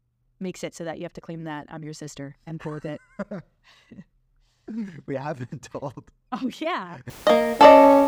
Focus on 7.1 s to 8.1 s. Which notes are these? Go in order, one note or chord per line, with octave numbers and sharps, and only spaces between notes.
A#3 D#5
C#4 A4 D5 D#5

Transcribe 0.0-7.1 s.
makes it so that you have to claim that I'm your sister and prove it. we have been told oh, yeah.